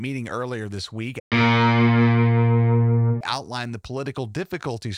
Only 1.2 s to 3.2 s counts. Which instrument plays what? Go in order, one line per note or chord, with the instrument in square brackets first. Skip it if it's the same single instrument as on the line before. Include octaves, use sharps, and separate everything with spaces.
[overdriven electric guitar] A#2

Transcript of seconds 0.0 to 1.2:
meeting earlier this week,